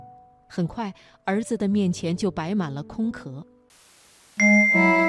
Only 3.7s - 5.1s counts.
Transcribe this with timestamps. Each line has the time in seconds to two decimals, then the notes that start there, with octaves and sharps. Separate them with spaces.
4.40 G#3 C7
4.74 F#3 E4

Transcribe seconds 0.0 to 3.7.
很快，儿子的面前就摆满了空壳，